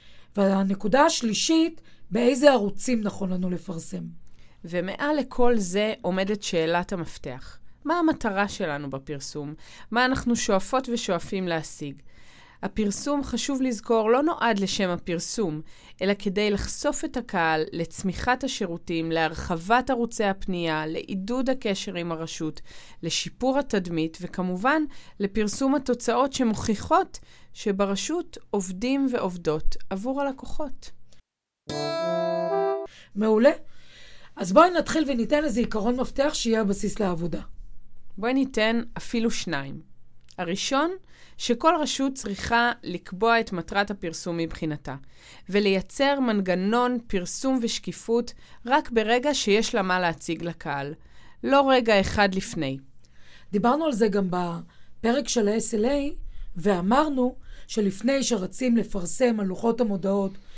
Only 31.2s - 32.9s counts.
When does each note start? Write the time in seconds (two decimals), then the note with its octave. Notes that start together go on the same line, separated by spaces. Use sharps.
31.69 D3 E4
32.00 F3
32.50 G4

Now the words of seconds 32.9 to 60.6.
מעולה. אז בואי נתחיל וניתן איזה עיקרון מפתח שיהיה הבסיס לעבודה. בואי ניתן אפילו שניים. הראשון, שכל רשות צריכה לקבוע את מטרת הפרסום מבחינתה, ולייצר מנגנון פרסום ושקיפות רק ברגע שיש לה מה להציג לקהל, לא רגע אחד לפני. דיברנו על זה גם בפרק של ה-SLA, ואמרנו שלפני שרצים לפרסם על לוחות המודעות